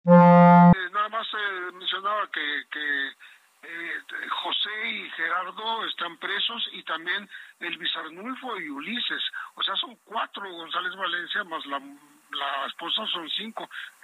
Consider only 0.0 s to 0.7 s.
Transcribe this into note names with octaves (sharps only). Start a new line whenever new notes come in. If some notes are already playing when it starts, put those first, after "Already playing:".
F3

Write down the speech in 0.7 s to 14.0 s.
nada más eh, mencionaba que, que eh, José y Gerardo están presos y también el Arnulfo y Ulises. O sea, son cuatro González Valencia más la, la esposa son cinco.